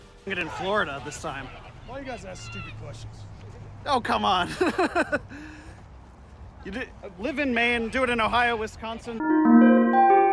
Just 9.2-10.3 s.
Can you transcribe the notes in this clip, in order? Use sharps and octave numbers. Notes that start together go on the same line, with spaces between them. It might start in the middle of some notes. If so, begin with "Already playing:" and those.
Already playing: D#4
F4
A#3
C5
F4
G5
G4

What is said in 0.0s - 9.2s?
It in Florida this time. Why you guys ask stupid questions? Oh, come on. you did, live in Maine, do it in Ohio, Wisconsin.